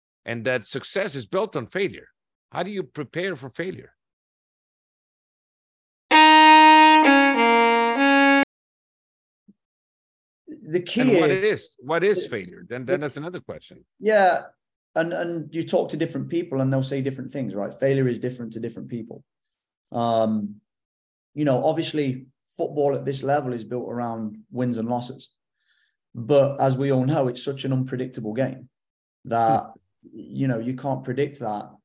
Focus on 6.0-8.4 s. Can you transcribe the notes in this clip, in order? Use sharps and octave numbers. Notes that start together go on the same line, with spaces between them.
D#4
C#4
A#3
C#4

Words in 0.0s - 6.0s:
And that success is built on failure. How do you prepare for failure?